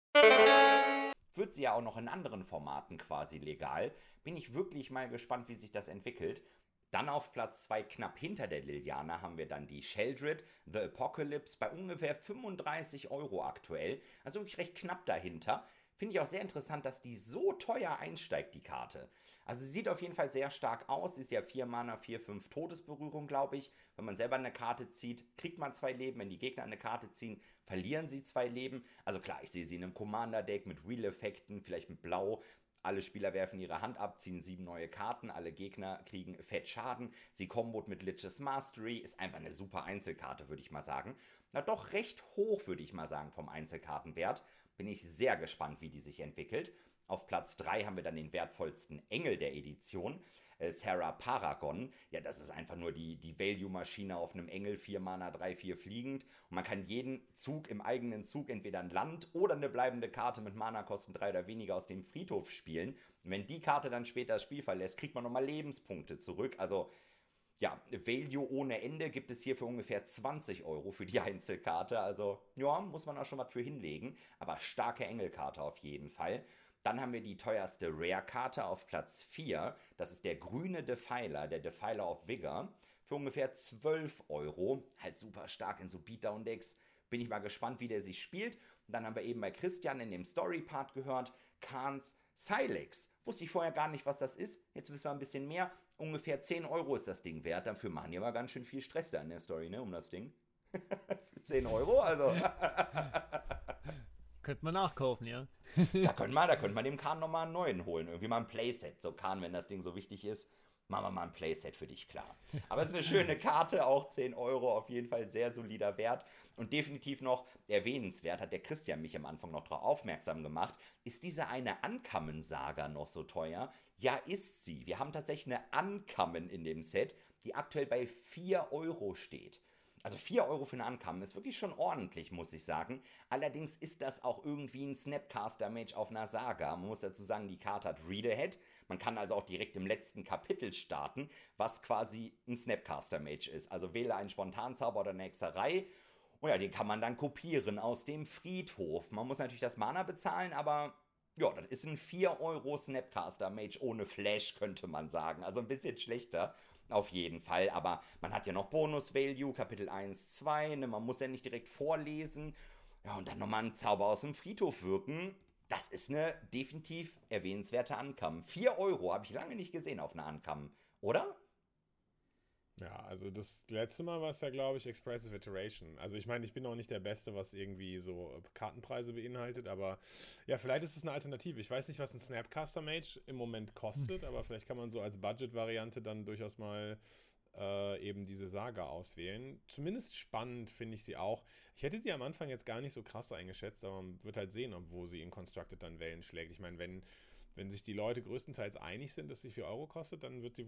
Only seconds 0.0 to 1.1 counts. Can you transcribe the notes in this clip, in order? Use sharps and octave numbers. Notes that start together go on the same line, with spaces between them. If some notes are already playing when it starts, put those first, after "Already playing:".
D4
A3
C4
A3
C#4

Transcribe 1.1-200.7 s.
wird sie ja auch noch in anderen Formaten quasi legal. Bin ich wirklich mal gespannt, wie sich das entwickelt. Dann auf Platz 2 knapp hinter der Liliana haben wir dann die Sheldred, The Apocalypse bei ungefähr 35 Euro aktuell. Also wirklich recht knapp dahinter. Finde ich auch sehr interessant, dass die so teuer einsteigt, die Karte. Also sie sieht auf jeden Fall sehr stark aus. Sie ist ja 4 Mana, 4, 5 Todesberührung, glaube ich. Wenn man selber eine Karte zieht, kriegt man zwei Leben. Wenn die Gegner eine Karte ziehen, verlieren sie zwei Leben. Also klar, ich sehe sie in einem Commander-Deck mit Wheel-Effekten, vielleicht mit Blau. Alle Spieler werfen ihre Hand ab, ziehen sieben neue Karten, alle Gegner kriegen fett Schaden. Sie kombot mit Lich's Mastery, ist einfach eine super Einzelkarte, würde ich mal sagen. Na doch recht hoch, würde ich mal sagen, vom Einzelkartenwert. Bin ich sehr gespannt, wie die sich entwickelt. Auf Platz 3 haben wir dann den wertvollsten Engel der Edition, äh, Sarah Paragon. Ja, das ist einfach nur die, die Value-Maschine auf einem Engel, 4 Mana, 3, 4 fliegend. Und man kann jeden Zug im eigenen Zug entweder ein Land oder eine bleibende Karte mit Mana-Kosten 3 oder weniger aus dem Friedhof spielen. Und wenn die Karte dann später das Spiel verlässt, kriegt man nochmal Lebenspunkte zurück. Also ja, Value ohne Ende gibt es hier für ungefähr 20 Euro für die Einzelkarte. Also, ja, muss man auch schon was für hinlegen. Aber starke Engelkarte auf jeden Fall. Dann haben wir die teuerste Rare-Karte auf Platz 4. Das ist der grüne Defiler, der Defiler of Vigor. Für ungefähr 12 Euro. Halt super stark in so Beatdown-Decks. Bin ich mal gespannt, wie der sich spielt. Und dann haben wir eben bei Christian in dem Story-Part gehört, Kahns Silex. Wusste ich vorher gar nicht, was das ist. Jetzt wissen wir ein bisschen mehr. Ungefähr 10 Euro ist das Ding wert. Dafür machen die aber ganz schön viel Stress da in der Story, ne, um das Ding. Für 10 Euro, also. Könnte man nachkaufen, ja. da könnte man, da könnte man dem Kahn nochmal einen neuen holen. Irgendwie mal ein Playset. So Kahn, wenn das Ding so wichtig ist machen wir mal ein Playset für dich klar. Aber es ist eine schöne Karte, auch 10 Euro, auf jeden Fall sehr solider Wert und definitiv noch erwähnenswert, hat der Christian mich am Anfang noch darauf aufmerksam gemacht, ist diese eine Uncommon-Saga noch so teuer? Ja, ist sie. Wir haben tatsächlich eine Uncommon in dem Set, die aktuell bei 4 Euro steht. Also 4 Euro für eine Ankamen ist wirklich schon ordentlich, muss ich sagen. Allerdings ist das auch irgendwie ein Snapcaster-Mage auf einer Saga. Man muss dazu sagen, die Karte hat Read-Ahead. Man kann also auch direkt im letzten Kapitel starten, was quasi ein Snapcaster-Mage ist. Also wähle einen Spontanzauber oder eine Hexerei. Und ja, den kann man dann kopieren aus dem Friedhof. Man muss natürlich das Mana bezahlen, aber ja, das ist ein 4 Euro Snapcaster Mage ohne Flash, könnte man sagen. Also ein bisschen schlechter. Auf jeden Fall, aber man hat ja noch Bonus-Value, Kapitel 1, 2, ne? man muss ja nicht direkt vorlesen. Ja, und dann nochmal einen Zauber aus dem Friedhof wirken. Das ist eine definitiv erwähnenswerte Ankam. 4 Euro habe ich lange nicht gesehen auf einer Ankam, oder? Ja, also das letzte Mal war es ja, glaube ich, Expressive Iteration. Also ich meine, ich bin auch nicht der Beste, was irgendwie so Kartenpreise beinhaltet, aber ja, vielleicht ist es eine Alternative. Ich weiß nicht, was ein Snapcaster Mage im Moment kostet, aber vielleicht kann man so als Budget-Variante dann durchaus mal äh, eben diese Saga auswählen. Zumindest spannend finde ich sie auch. Ich hätte sie am Anfang jetzt gar nicht so krass eingeschätzt, aber man wird halt sehen, wo sie in Constructed dann Wellen schlägt. Ich meine, wenn wenn sich die Leute größtenteils einig sind, dass sie 4 Euro kostet, dann wird sie